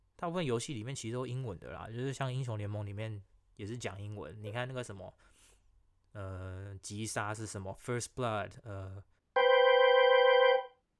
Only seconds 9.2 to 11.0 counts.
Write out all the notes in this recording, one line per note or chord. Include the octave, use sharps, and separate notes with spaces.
B4 C5 G5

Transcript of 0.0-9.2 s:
大部分游戏里面其实都英文的啦，就是像英雄联盟里面也是讲英文。你看那个什么，呃，击杀是什么？First Blood，呃